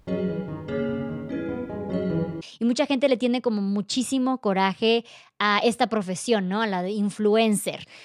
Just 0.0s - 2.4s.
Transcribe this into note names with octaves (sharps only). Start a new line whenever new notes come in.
F#3 C#4 G#4 B4 D#5
E3
D#3
C#3 A#3 C#4 G#4 C#5
C#3
D#3
G#3 C#4 E4 B4
B3
G#3
F#3 C#4 G#4 D#5
E3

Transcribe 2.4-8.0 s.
Y mucha gente le tiene como muchísimo coraje a esta profesión, ¿no? A la de influencer.